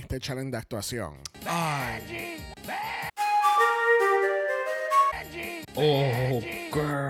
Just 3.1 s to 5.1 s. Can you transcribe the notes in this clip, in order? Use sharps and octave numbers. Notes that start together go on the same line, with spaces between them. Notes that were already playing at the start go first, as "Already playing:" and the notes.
G#5
D6
A#4
G4
D5
C5
D#5
C#6